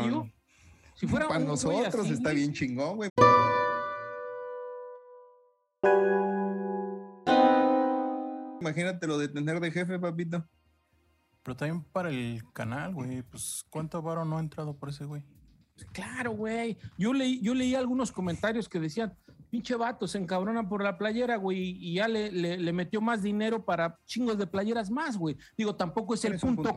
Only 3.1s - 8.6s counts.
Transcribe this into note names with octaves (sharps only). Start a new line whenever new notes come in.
B4 D5
G3 F#4 B4 G#5
B3 C4 D#4 B4